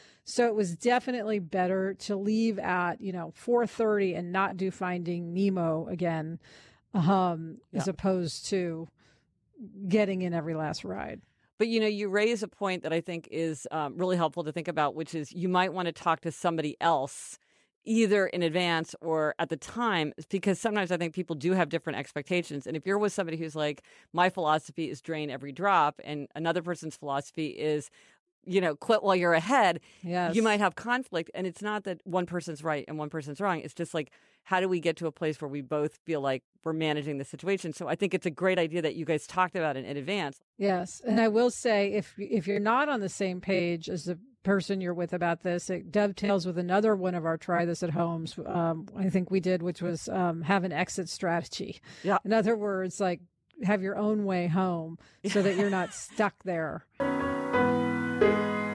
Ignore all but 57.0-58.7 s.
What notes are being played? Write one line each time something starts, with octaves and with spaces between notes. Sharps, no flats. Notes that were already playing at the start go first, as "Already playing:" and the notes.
Already playing: F#2 D#3 B3 C#4 B4 C#5
C#4 C#5
G#2 E3 B3 B4
G#3 G#4